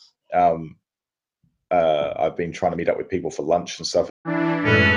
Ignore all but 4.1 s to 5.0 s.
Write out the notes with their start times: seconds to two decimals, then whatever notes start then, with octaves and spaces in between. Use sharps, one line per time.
4.25 E3 D4
4.64 F#2 A2 G#3 C#4 A4 B4